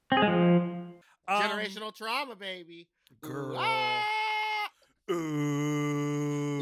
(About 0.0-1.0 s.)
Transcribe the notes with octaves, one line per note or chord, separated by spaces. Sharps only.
C4
G#4
G#3
F3